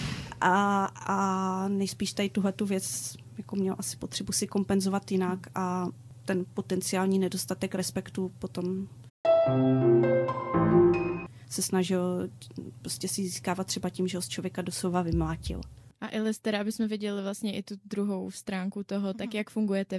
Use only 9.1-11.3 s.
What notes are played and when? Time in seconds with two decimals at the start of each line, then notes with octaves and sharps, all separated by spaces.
9.25 E5
9.46 C3
9.81 A#2
10.03 C5
10.28 C6
10.54 A1
10.71 F3
10.94 D#7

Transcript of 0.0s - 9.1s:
A, a nejspíš tady tuhle tu věc jako měl asi potřebu si kompenzovat jinak a ten potenciální nedostatek respektu potom